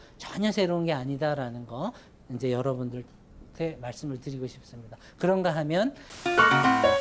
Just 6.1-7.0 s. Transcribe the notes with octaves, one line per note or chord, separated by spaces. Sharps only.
F4
G#3 A#3 A4 C#6 F6 F#6
C#3 A#3 F#4
A2 C4 F#5
C#5